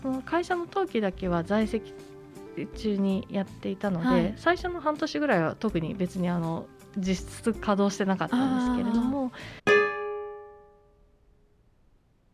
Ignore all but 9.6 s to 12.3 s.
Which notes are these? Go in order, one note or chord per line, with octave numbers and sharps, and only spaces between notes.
G#4 D5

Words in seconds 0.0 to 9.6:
会社の登記だけは在籍中にやっていたので、はい。最初の半年ぐらいは特に別にあの実質稼働してなかったんですけれども